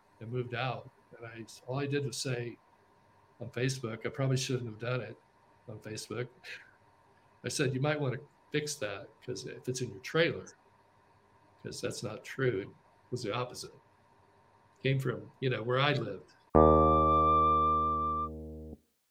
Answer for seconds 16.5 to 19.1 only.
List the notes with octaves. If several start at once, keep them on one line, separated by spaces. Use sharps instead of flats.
D#2 D6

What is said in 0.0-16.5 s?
and moved out. And I all I did was say on Facebook, I probably shouldn't have done it on Facebook. I said you might want to fix that because if it's in your trailer, because that's not true. It was the opposite. Came from you know where I lived